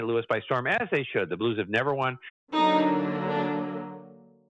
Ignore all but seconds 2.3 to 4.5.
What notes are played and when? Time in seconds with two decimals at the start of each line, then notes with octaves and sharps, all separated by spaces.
2.52 D3 F#3 A#3 D4 D#4
3.28 D4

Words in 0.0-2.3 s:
Louis by storm, as they should. The Blues have never won.